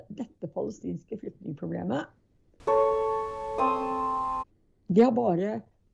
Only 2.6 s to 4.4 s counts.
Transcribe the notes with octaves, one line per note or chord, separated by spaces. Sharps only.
A4 C#5
C4 A5 D#6